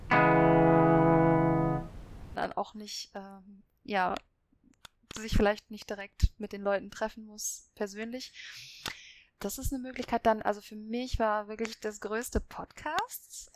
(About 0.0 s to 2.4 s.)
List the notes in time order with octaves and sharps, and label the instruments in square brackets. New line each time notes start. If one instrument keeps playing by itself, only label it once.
[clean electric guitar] C#3 G#3 B3 [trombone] E3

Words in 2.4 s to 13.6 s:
dann auch nicht, ähm, ja, sich vielleicht nicht direkt mit den Leuten treffen muss, persönlich das ist eine Möglichkeit dann, also für mich war wirklich das größte Podcasts